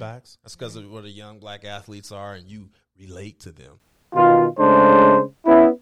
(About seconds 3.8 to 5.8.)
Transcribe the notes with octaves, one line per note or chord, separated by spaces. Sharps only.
B2 D#3 F4
C#3 G#3 A3 D4 C5
B3 C#4 E4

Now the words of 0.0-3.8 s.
backs. That's because of where the young black athletes are, and you relate to them.